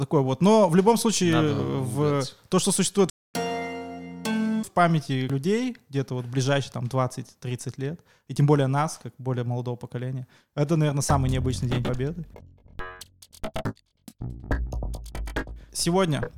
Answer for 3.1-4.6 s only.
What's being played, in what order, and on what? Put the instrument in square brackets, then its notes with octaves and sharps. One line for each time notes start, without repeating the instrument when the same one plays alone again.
[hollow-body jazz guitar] F2 A#4 [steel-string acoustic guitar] F5
[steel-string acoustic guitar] A3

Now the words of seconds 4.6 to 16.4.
в памяти людей, где-то вот в ближайшие там 20-30 лет, и тем более нас, как более молодого поколения, это, наверное, самый необычный День Победы. Сегодня